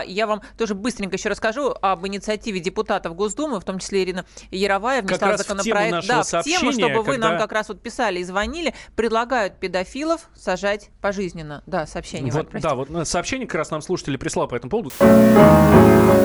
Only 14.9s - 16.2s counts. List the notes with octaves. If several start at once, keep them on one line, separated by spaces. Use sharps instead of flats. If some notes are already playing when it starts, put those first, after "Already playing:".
B1 B2 A3 C#4
E2 D#3 G#3 D#4 G#4
A1 A2 F#3 C#4 G#4
G#3 C#4 F#4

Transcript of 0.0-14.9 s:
И я вам тоже быстренько еще расскажу об инициативе депутатов Госдумы, в том числе Ирина Яровая внесла как законопроект. В тему да, в тему, чтобы вы нам как раз вот писали и звонили, предлагают педофилов сажать пожизненно. Да, сообщение. Вот, Валь, да, вот э, сообщение как раз нам слушатели прислал по этому поводу.